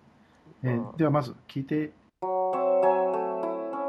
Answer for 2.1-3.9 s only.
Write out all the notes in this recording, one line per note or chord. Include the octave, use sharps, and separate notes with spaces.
F#3
C4 C#5 E5
F#3 E5 G#5
A3
E4
C#4